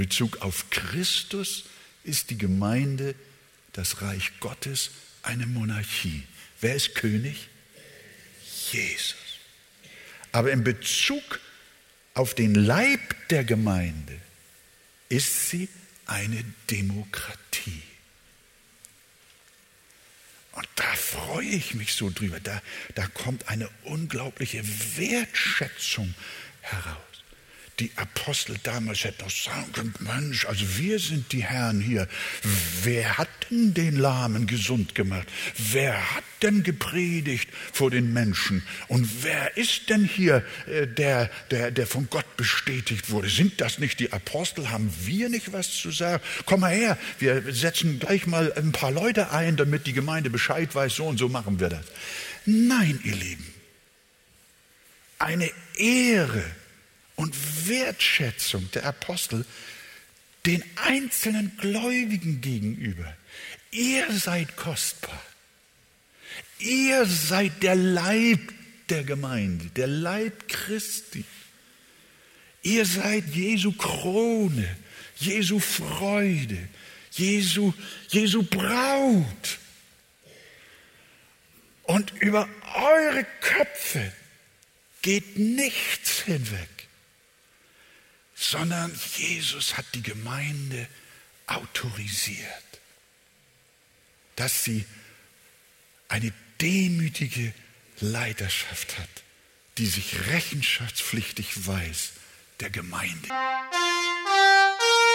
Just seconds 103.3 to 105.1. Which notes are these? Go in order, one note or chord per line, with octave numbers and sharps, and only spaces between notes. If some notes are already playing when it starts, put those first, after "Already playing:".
Already playing: C4
F4
G4
A#4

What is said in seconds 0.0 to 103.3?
Bezug auf Christus ist die Gemeinde, das Reich Gottes, eine Monarchie. Wer ist König? Jesus. Aber in Bezug auf den Leib der Gemeinde ist sie eine Demokratie. Und da freue ich mich so drüber. Da, da kommt eine unglaubliche Wertschätzung heraus. Die Apostel damals hätten noch sagen können, Mensch, also wir sind die Herren hier. Wer hat denn den Lahmen gesund gemacht? Wer hat denn gepredigt vor den Menschen? Und wer ist denn hier äh, der, der, der von Gott bestätigt wurde? Sind das nicht die Apostel? Haben wir nicht was zu sagen? Komm mal her, wir setzen gleich mal ein paar Leute ein, damit die Gemeinde Bescheid weiß, so und so machen wir das. Nein, ihr Lieben, eine Ehre und Wertschätzung der Apostel den einzelnen Gläubigen gegenüber. Ihr seid kostbar. Ihr seid der Leib der Gemeinde, der Leib Christi. Ihr seid Jesu Krone, Jesu Freude, Jesu, Jesu Braut. Und über eure Köpfe geht nichts hinweg sondern Jesus hat die Gemeinde autorisiert, dass sie eine demütige Leiterschaft hat, die sich rechenschaftspflichtig weiß der Gemeinde